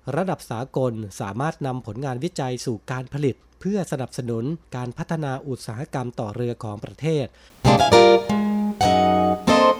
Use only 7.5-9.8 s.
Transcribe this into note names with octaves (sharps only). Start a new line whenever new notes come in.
C3 F#3 G#3 A#3 D4
F3 E4 F5 G#5
G3 F4 A#4 D5
G#3
F#2 D#3 D#4 G#4 F#5
A#3 C4 D4 A4 C5 D#5